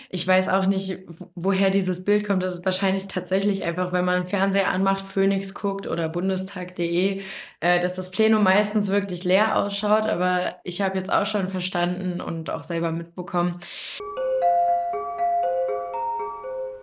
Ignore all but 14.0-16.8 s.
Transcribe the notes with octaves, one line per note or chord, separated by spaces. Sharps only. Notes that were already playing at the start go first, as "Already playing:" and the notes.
Already playing: G#4
C5
F5
F5
G#4
F5
C5
G#4
A#5
G#4
C5